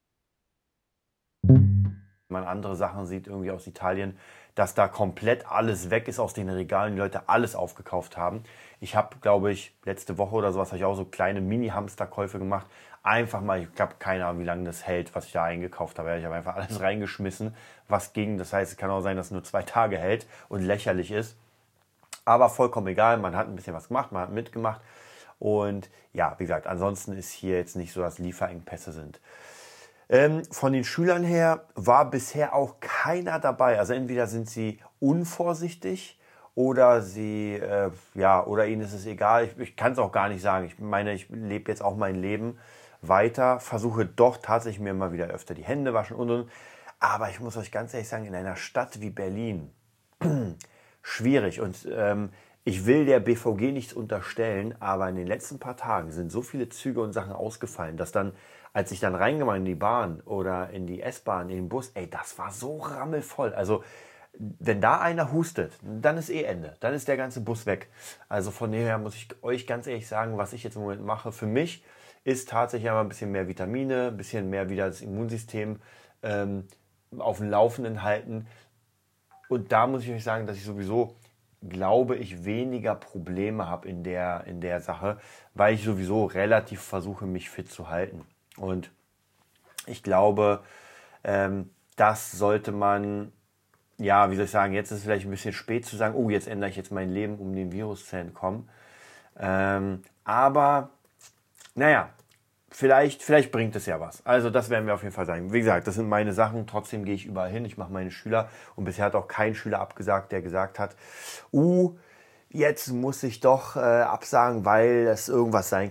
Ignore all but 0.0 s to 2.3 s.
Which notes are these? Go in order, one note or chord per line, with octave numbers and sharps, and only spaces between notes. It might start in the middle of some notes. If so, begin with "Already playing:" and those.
F#2
C3
G2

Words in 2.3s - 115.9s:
man andere Sachen sieht, irgendwie aus Italien, dass da komplett alles weg ist aus den Regalen, die Leute alles aufgekauft haben. Ich habe, glaube ich, letzte Woche oder sowas habe ich auch so kleine Mini-Hamster-Käufe gemacht. Einfach mal, ich habe keine Ahnung, wie lange das hält, was ich da eingekauft habe. Ich habe einfach alles reingeschmissen, was ging. Das heißt, es kann auch sein, dass es nur zwei Tage hält und lächerlich ist. Aber vollkommen egal, man hat ein bisschen was gemacht, man hat mitgemacht. Und ja, wie gesagt, ansonsten ist hier jetzt nicht so, dass Lieferengpässe sind. Ähm, von den Schülern her war bisher auch keiner dabei. Also entweder sind sie unvorsichtig oder sie, äh, ja, oder ihnen ist es egal. Ich, ich kann es auch gar nicht sagen. Ich meine, ich lebe jetzt auch mein Leben weiter, versuche doch tatsächlich mir mal wieder öfter die Hände waschen und und. Aber ich muss euch ganz ehrlich sagen, in einer Stadt wie Berlin, schwierig. Und ähm, ich will der BVG nichts unterstellen, aber in den letzten paar Tagen sind so viele Züge und Sachen ausgefallen, dass dann, als ich dann reingegangen in die Bahn oder in die S-Bahn, in den Bus, ey, das war so rammelvoll. Also wenn da einer hustet, dann ist eh Ende. Dann ist der ganze Bus weg. Also von daher muss ich euch ganz ehrlich sagen, was ich jetzt im Moment mache, für mich ist tatsächlich einmal ein bisschen mehr Vitamine, ein bisschen mehr wieder das Immunsystem ähm, auf dem Laufenden halten. Und da muss ich euch sagen, dass ich sowieso glaube ich weniger Probleme habe in der, in der Sache, weil ich sowieso relativ versuche, mich fit zu halten. Und ich glaube, ähm, das sollte man, ja, wie soll ich sagen, jetzt ist es vielleicht ein bisschen spät zu sagen, oh, jetzt ändere ich jetzt mein Leben, um dem Virus zu entkommen. Ähm, aber, naja, vielleicht, vielleicht bringt es ja was. Also das werden wir auf jeden Fall sagen. Wie gesagt, das sind meine Sachen. Trotzdem gehe ich überall hin. Ich mache meine Schüler. Und bisher hat auch kein Schüler abgesagt, der gesagt hat, uh, jetzt muss ich doch äh, absagen, weil das irgendwas sein